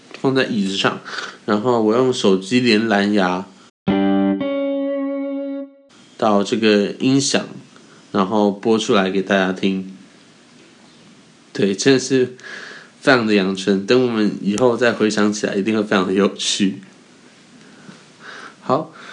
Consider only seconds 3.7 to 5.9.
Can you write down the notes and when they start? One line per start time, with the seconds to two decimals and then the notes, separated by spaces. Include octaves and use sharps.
3.88 G3 D4 G4
4.41 C#4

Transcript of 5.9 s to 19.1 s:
到这个音响，然后播出来给大家听。对，真的是非常的养成。等我们以后再回想起来，一定会非常的有趣。好，